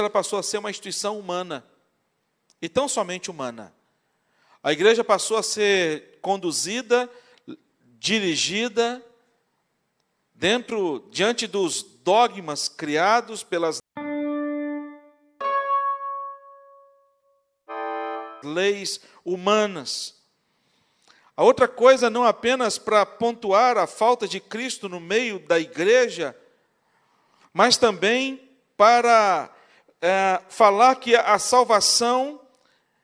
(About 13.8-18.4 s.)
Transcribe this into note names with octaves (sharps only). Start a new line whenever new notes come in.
D4
C#5 C#6
E4 A4 D5 G5 C6 D#6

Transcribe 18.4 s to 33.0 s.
leis humanas. A outra coisa, não apenas para pontuar a falta de Cristo no meio da igreja, mas também para é, falar que a salvação,